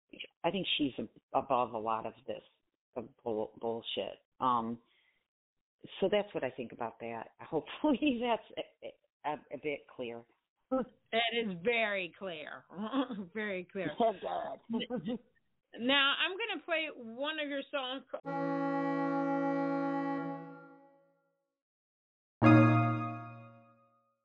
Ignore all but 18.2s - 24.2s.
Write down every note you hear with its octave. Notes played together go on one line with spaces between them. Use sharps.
E3 C#4
A#2 D#4 C#5 F5 D#6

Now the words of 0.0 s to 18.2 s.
I think she's above a lot of this of bull, bullshit. Um, so that's what I think about that. Hopefully that's a, a, a bit clear. It is very clear. very clear. now I'm going to play one of your songs